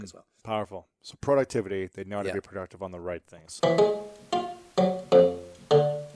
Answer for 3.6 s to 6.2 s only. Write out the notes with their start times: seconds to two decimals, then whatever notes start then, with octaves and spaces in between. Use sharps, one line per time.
3.63 E3
3.78 G#3
4.33 F4
4.78 F#3
5.12 F2
5.71 D3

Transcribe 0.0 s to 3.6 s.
as well. Powerful. So productivity. They know how to Yeah. be productive on the right things.